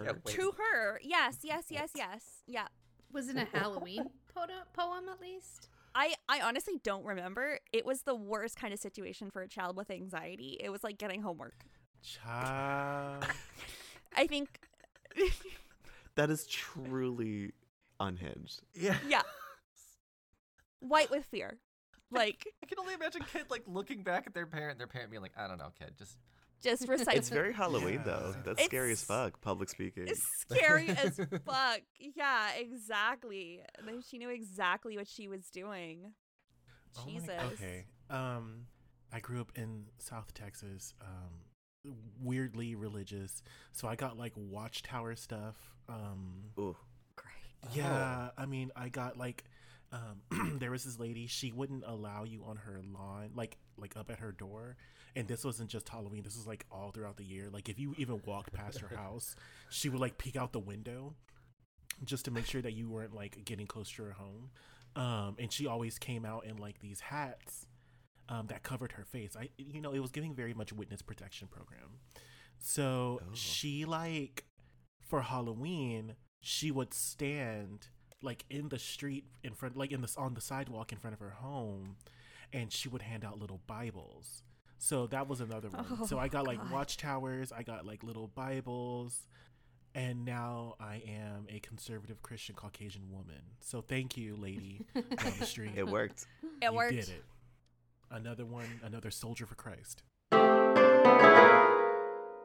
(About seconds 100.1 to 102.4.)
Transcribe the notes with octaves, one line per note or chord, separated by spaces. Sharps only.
A3 C4 G4
D4 C5 D5
B3 E5
E4 G#4 B4 C#5
F4 G#4 A#4 B4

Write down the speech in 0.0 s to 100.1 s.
Yeah, to her. Yes, yes, yes, yes. Yeah. Was it a Halloween po- poem at least? I, I honestly don't remember. It was the worst kind of situation for a child with anxiety. It was like getting homework. child. I think, That is truly unhinged. Yeah. yeah. White with fear. Like, I can only imagine kid like looking back at their parent, their parent being like, I don't know, kid, just just recite. It's very Halloween Yeah. though. That's scary as fuck. Public speaking. It's scary as fuck. Yeah, exactly. And then she knew exactly what she was doing. Oh Jesus. okay. Um, I grew up in South Texas. Um, weirdly religious, so I got like watchtower stuff. Um, Ooh. Great. Yeah, I mean, I got like, um, there was this lady. She wouldn't allow you on her lawn, like like up at her door. And this wasn't just Halloween. This was like all throughout the year. Like if you even walked past her house, she would like peek out the window, just to make sure that you weren't like getting close to her home. Um, and she always came out in like these hats. Um, that covered her face. I, you know, it was giving very much witness protection program. So Oh. she like for Halloween, she would stand like in the street in front, like in this on the sidewalk in front of her home, and she would hand out little Bibles. So that was another one. Oh, so I got like God. watchtowers, I got like little Bibles, and now I am a conservative Christian Caucasian woman. So thank you, lady down the street. It worked. It you worked. did it. Another one, another soldier for Christ.